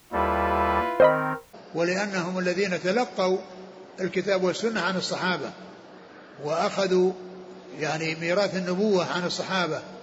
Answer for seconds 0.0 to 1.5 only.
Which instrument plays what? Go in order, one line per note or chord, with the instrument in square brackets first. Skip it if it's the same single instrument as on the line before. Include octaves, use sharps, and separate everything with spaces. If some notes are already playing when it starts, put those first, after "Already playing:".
[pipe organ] D#2 G3 A4 [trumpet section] E4 F4 B4
[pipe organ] D#3 C4 A#4 [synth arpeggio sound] C5 D#5 B5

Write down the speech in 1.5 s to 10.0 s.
ولأنهم الذين تلقوا الكتاب والسنة عن الصحابة وأخذوا يعني ميراث النبوة عن الصحابة.